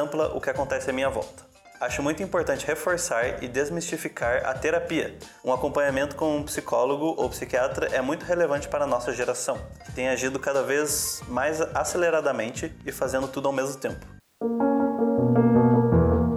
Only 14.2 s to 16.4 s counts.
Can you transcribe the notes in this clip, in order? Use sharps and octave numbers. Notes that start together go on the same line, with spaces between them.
A#3
C#4
C#4
A#3
B2
A#3
B2
A#3
E2
A#3